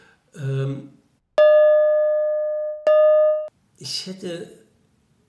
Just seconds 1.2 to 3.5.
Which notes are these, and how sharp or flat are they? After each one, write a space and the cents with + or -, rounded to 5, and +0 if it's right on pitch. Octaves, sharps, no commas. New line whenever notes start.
D#5 -40
D#5 -25